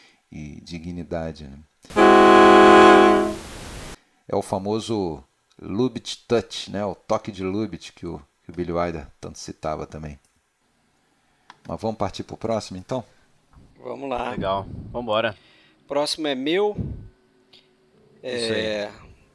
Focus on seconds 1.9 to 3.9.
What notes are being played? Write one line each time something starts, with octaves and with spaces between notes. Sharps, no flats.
G#3 C4 E4 F#4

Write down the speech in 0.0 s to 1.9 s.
e, dignidade. Né?